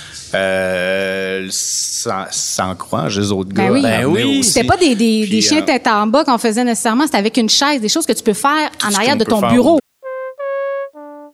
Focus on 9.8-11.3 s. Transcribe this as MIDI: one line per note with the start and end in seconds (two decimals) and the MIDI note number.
10.04 10.29 72
10.39 10.84 73
10.95 11.27 62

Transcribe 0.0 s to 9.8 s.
euh, sans, sans croire les autres gars. Ben oui. à Ben oui. aussi. C'était pas des, des, Puis, des chiens euh, tête en bas qu'on faisait nécessairement, c'était avec une chaise, des choses que tu peux faire en arrière de ton bureau.